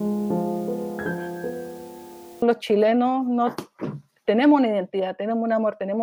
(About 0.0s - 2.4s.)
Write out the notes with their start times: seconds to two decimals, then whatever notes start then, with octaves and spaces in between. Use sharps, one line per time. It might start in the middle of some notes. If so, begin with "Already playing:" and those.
Already playing: F3 G#3
0.30 F3
0.68 B3
0.99 G#6
1.06 F3 G6
1.44 B3